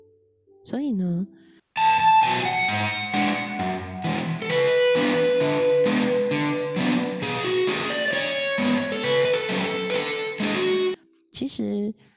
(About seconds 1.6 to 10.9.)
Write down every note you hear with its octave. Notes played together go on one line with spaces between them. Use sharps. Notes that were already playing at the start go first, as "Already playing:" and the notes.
E2 A5
A5
B2 F#3 G#5
F#5
G#2
G#3 D4
F#2
E3 G#3
A4
C#3 B4
E3 B3 D4
D3
G#3 B3 D4
D3
F#3 B3 D4
B2 G#4
F#4
A3 C#4 G#4
D5
D5
D3 C#5
G#3 B3
A4
C#3 B4
B4
A4
F#3 C#4
B4
A4
B4
D3 A4
G#3 D4 G#4
F#4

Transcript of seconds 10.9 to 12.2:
其实